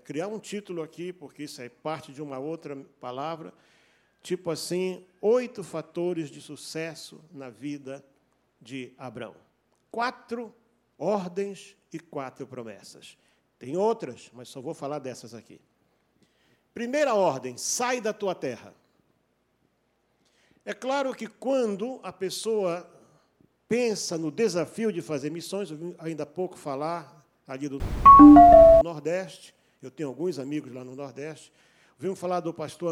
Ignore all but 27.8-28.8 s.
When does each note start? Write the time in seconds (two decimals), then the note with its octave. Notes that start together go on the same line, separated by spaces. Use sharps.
28.06 C#6
28.19 D4
28.36 F5
28.52 E5